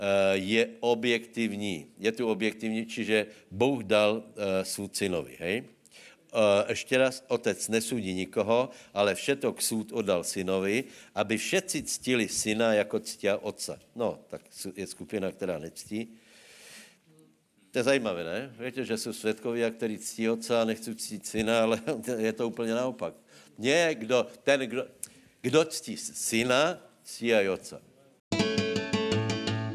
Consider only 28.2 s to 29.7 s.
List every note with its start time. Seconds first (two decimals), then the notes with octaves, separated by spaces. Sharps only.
28.32 E4
28.39 A3 C#4
28.58 A3
28.76 A3
28.93 A3
29.12 A2
29.30 A3
29.47 A2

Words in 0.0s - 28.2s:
je objektivní. Je tu objektivní, čiže Bůh dal svůj synovi, hej? ještě raz, otec nesudí nikoho, ale všetok súd oddal synovi, aby všetci ctili syna, jako ctia otca. No, tak je skupina, která nectí. To je zajímavé, ne? Víte, že jsou světkovia, kteří ctí otca a nechci ctít syna, ale je to úplně naopak. Nie, kdo, ten, kdo, kdo ctí syna, ctí aj otca.